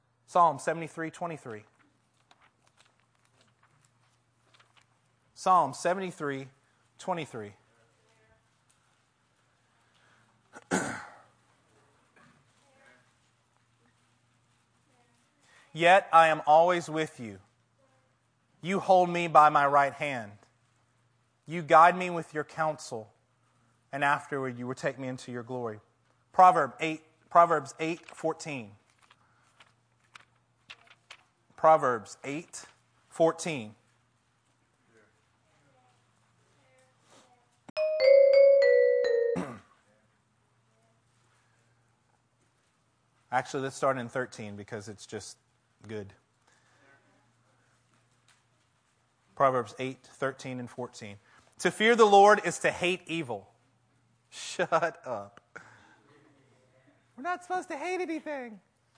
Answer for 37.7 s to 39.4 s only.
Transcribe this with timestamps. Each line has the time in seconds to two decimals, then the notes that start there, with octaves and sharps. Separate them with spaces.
37.77 D#5
38.00 C5
38.04 C#5
38.33 C#5
38.62 B4
39.04 A#4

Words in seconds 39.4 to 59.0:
Actually, let's start in 13 because it's just good. Proverbs 8, 13, and 14. To fear the Lord is to hate evil. Shut up. We're not supposed to hate anything.